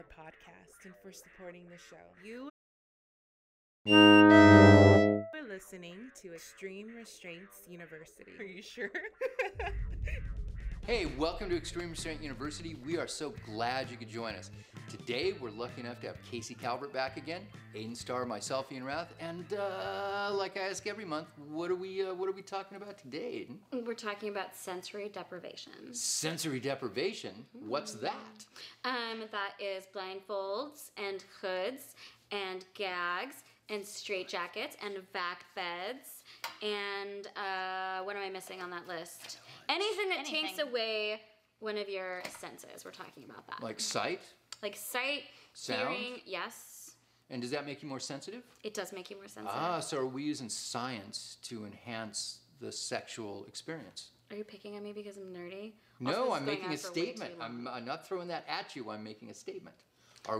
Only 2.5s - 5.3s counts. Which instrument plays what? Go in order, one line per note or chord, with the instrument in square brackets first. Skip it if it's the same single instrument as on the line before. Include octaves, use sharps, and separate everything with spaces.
[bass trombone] G#2 [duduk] D#4 [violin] F7
[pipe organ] G2 [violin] E5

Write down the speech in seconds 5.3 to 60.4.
are listening to Extreme Restraints University. Are you sure? Hey, welcome to Extreme Restraint University. We are so glad you could join us. Today, we're lucky enough to have Casey Calvert back again, Aiden Starr, myself, Ian Rath, and uh, like I ask every month, what are we uh, what are we talking about today, Aiden? We're talking about sensory deprivation. Sensory deprivation. What's that? Um, that is blindfolds and hoods and gags and straitjackets and vac beds and uh, what am I missing on that list? Anything that Anything. takes away one of your senses. We're talking about that. Like sight? like sight, Sound? hearing. Yes, And does that make you more sensitive? it does make you more sensitive. Ah, so are we using science to enhance the sexual experience? Are you picking on me because I'm nerdy? No, I'm making a for way too statement. I'm, I'm not throwing that at you. I'm making a statement. Are